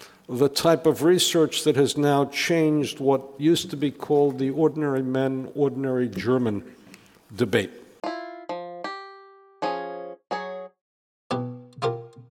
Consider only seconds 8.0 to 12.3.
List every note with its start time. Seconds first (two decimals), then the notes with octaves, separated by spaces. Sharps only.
8.04 E4 F4
8.49 F3
8.84 G4
9.62 F3 C#4 G#4
10.31 F#3 G#4 C#5
11.31 B2 E4 F#4 G4
11.82 E4 F4 G4 A#4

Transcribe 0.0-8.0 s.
the type of research that has now changed what used to be called the ordinary men, ordinary German debate.